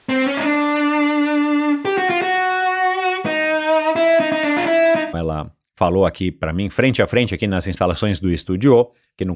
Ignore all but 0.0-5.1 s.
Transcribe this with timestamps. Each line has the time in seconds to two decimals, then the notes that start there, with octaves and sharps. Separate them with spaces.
0.09 C4
0.27 C#4
0.37 D#4
0.45 D4
1.85 G4
1.98 F#4
2.10 F4
2.22 F#4
3.26 D#4
3.96 E4
4.20 D#4
4.32 D#4
4.43 D4
4.57 F4
4.66 E4
4.95 D#4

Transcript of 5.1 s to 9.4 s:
ela falou aqui para mim, frente a frente, aqui nas instalações do estúdio, aqui no